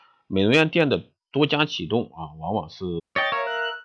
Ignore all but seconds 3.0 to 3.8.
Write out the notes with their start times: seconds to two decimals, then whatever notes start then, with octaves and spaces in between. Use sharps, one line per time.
3.16 C#5 D#5 G5 A6
3.32 A#4 C#5 E5 F5
3.47 F#6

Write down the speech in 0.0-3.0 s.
美容院店的多家启动啊，往往是